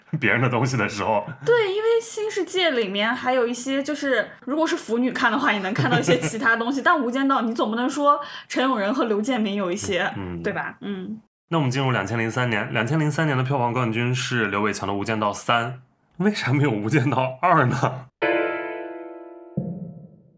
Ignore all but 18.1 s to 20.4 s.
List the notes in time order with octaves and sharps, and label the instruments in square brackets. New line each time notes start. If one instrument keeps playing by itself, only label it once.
[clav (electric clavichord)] E4 F4 A4 B4 D5 D#5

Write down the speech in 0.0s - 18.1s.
别人的东西的时候， 对，因为新世界里面还有一些，就是如果是腐女看的话，也能看到一些其他东西。但《无间道》，你总不能说陈永仁和刘建明有一些，嗯对吧？嗯，那我们进入两千零三年，两千零三年的票房冠军是刘伟强的《无间道三》，为啥没有《无间道二》呢？